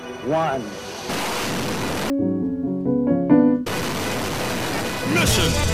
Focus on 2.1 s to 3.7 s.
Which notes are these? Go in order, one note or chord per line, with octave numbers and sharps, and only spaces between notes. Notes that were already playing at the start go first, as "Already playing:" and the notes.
Already playing: C#4
G#2 F#3
F2
C#3 F#3
C#2 B3
C#3 F3 C#4
G#1 B3 D4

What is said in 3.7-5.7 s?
Mission